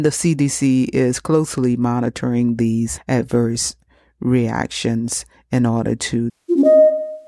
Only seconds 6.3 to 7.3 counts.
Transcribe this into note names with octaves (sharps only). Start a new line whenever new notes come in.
F4
C#4
D#5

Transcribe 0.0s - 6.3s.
the CDC is closely monitoring these adverse reactions in order to